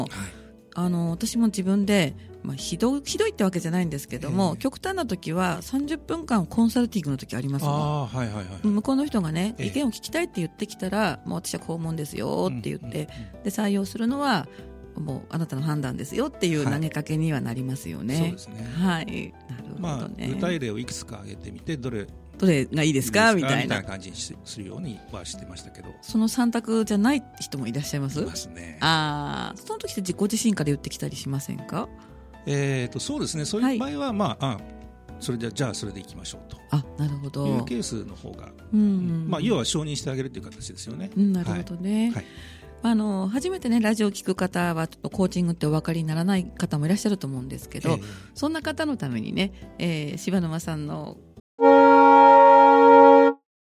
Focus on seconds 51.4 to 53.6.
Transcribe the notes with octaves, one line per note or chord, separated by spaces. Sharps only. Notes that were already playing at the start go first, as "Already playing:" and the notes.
C#4 A#4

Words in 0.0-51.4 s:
はい あの私も自分で、まあ、ひどひどいってわけじゃないんですけども、極端な時は30分間コンサルティングの時ありますあ、はいはいはい、向こうの人がね、意見を聞きたいって言ってきたら、もう私は訪問ですよって言って、で採用するのはもうあなたの判断ですよっていう投げかけにはなりますよね。はい、そうですね。はい。なるほどね。まあ、具体例をいくつか挙げてみて、どれどれがいいですか？みたいな。感じにするようにはしてましたけど。その3択じゃない人もいらっしゃいます？いますね。ああその時って自己自身から言ってきたりしませんか？えっ、ー、とそうですね。そういう場合は、はい、まああそれじゃじゃあそれでいきましょうと。あなるほど。いうケースの方が、うん、まあ、要は承認してあげるという形ですよね、うん、なるほどね、はい、はい。あの初めてねラジオを聞く方はちょっとコーチングってお分かりにならない方もいらっしゃると思うんですけど、えー、そんな方のためにね、えー、柴沼さんの